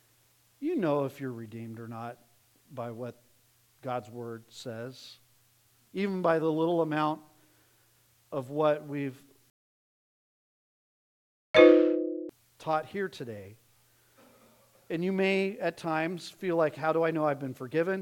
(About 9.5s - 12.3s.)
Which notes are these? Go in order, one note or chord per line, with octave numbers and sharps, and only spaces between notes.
D#4 F4 B4 C5 D#5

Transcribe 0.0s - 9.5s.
you know if you're redeemed or not by what God's Word says, even by the little amount of what we've